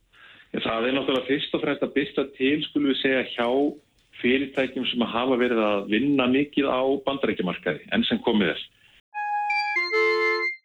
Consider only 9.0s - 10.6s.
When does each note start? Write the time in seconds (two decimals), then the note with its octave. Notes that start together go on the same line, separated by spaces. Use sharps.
9.15 G#5
9.50 D7
9.76 F4 C7
9.92 F4 A4